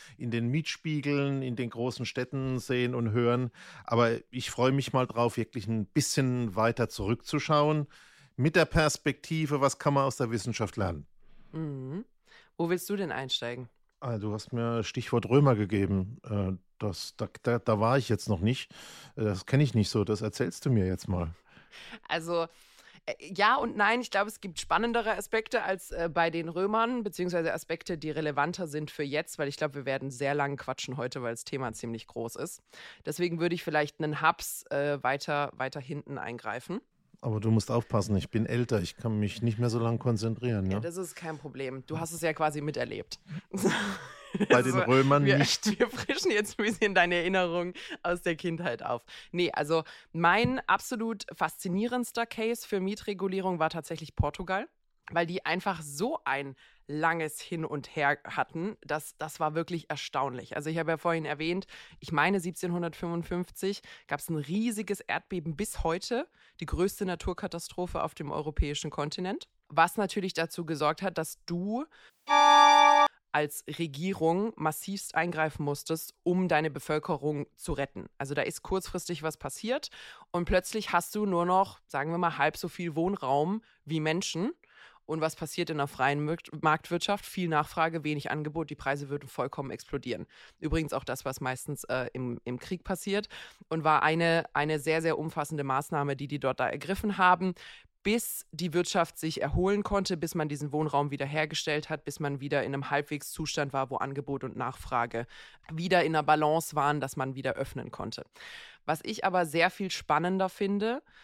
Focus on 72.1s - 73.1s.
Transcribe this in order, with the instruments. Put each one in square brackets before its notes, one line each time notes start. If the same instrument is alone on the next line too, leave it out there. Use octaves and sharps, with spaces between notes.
[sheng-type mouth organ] D4 G#5 A#5 [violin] D6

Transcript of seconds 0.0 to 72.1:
in den Mietspiegeln in den großen Städten sehen und hören. Aber ich freue mich mal drauf, wirklich ein bisschen weiter zurückzuschauen mit der Perspektive, was kann man aus der Wissenschaft lernen. Mhm. Wo willst du denn einsteigen? Ah, du hast mir Stichwort Römer gegeben. Das, da, da, da war ich jetzt noch nicht. Das kenne ich nicht so. Das erzählst du mir jetzt mal. Also äh, ja und nein, ich glaube, es gibt spannendere Aspekte als äh, bei den Römern, beziehungsweise Aspekte, die relevanter sind für jetzt, weil ich glaube, wir werden sehr lang quatschen heute, weil das Thema ziemlich groß ist. Deswegen würde ich vielleicht einen Hubs äh, weiter, weiter hinten eingreifen. Aber du musst aufpassen, ich bin älter, ich kann mich nicht mehr so lange konzentrieren. Ne? Ja, das ist kein Problem. Du hast es ja quasi miterlebt. Bei den Römern wir, nicht. Wir frischen jetzt ein bisschen deine Erinnerungen aus der Kindheit auf. Nee, also mein absolut faszinierendster Case für Mietregulierung war tatsächlich Portugal weil die einfach so ein langes Hin und Her hatten. Das, das war wirklich erstaunlich. Also ich habe ja vorhin erwähnt, ich meine 1755 gab es ein riesiges Erdbeben bis heute, die größte Naturkatastrophe auf dem europäischen Kontinent, was natürlich dazu gesorgt hat, dass du